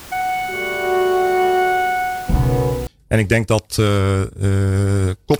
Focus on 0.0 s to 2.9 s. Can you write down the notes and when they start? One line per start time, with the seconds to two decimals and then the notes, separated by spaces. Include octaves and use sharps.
0.12 F#5
0.50 G3 A3 F#4
2.29 B1 F#2 C#3 B3